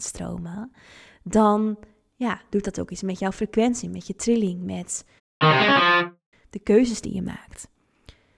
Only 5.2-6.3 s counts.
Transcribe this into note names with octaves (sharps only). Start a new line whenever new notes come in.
D#3
C3
G#3
C#4
F3